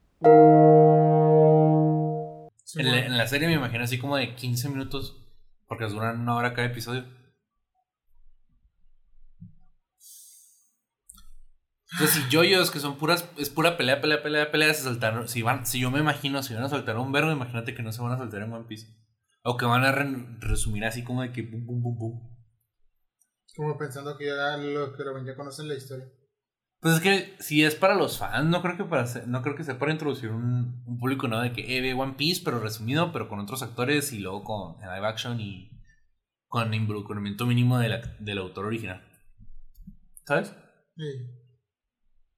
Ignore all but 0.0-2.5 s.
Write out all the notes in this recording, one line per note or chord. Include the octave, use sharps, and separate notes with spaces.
D#3 A#4 F5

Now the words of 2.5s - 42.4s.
en, la, en, la, serie me imagino así como de 15 minutos. Porque duran una hora cada episodio. Sea, si yoyos que son puras, es pura pelea, pelea, pelea, pelea, se saltaron. Si van, si yo me imagino, si van a saltar un verbo, imagínate que no se van a saltar en One Piece. O que van a resumir así como de que pum, pum, pum, pum. Como pensando que ya lo que lo ya conocen la historia. Pues es que si es para los fans, no creo que para no creo que sea para introducir un, un público no de que eh, ve One Piece, pero resumido, pero con otros actores y luego con live action y con involucramiento mínimo de la, del autor original. ¿Sabes? Sí.